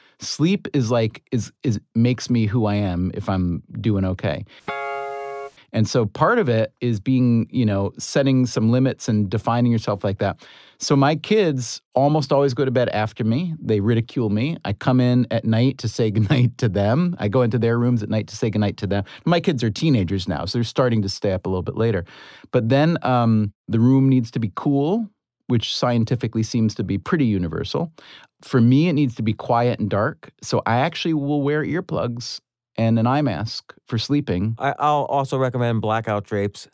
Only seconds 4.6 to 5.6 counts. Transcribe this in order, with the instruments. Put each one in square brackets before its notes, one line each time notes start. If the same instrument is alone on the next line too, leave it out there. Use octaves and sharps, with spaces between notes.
[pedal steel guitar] G#4 C#5 F5